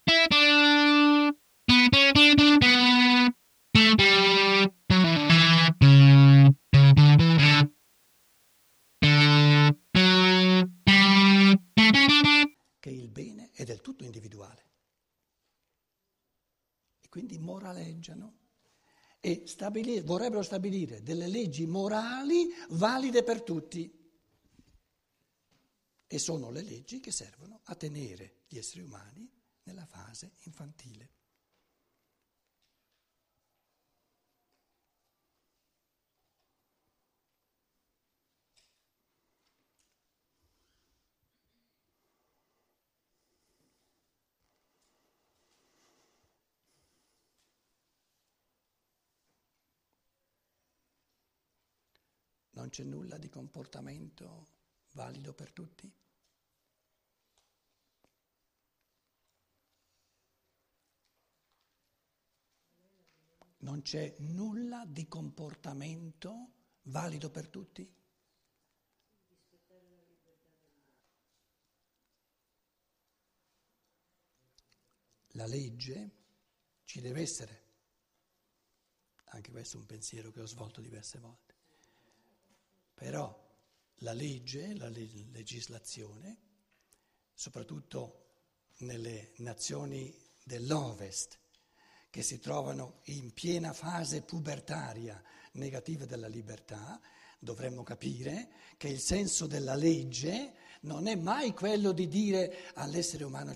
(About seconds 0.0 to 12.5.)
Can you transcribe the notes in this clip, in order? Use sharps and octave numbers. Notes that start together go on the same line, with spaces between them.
E4
D4
B3
C#4
D4
D4
B3
A3
G3
F#3
E3
D3
E3
C#3
C#3
D3
E3
C#3
D3
D3
F#3
G3
A3
C#4
D4
D4